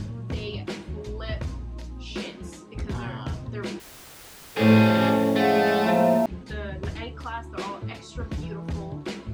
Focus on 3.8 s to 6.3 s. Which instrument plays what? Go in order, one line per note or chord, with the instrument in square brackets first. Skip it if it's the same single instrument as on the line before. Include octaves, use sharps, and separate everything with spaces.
[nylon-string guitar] F2 A2 C5 [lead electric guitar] G3 G#4 [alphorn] A4
[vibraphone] C#4
[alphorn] G#3 [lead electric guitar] A3 [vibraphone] F5 F#5
[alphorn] F3 [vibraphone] A#3 E5 F5